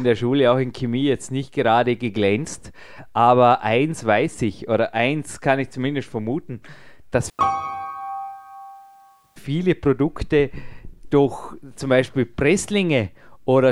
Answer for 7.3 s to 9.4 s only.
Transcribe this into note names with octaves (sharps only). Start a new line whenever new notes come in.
G5 C#6 D#6